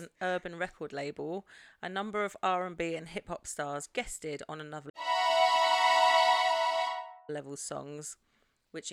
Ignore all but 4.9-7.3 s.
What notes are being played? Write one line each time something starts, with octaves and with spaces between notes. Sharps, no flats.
E5 F#5 A#5 B5 C#6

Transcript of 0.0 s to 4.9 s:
an urban record label, a number of R&B and hip hop stars guested on Another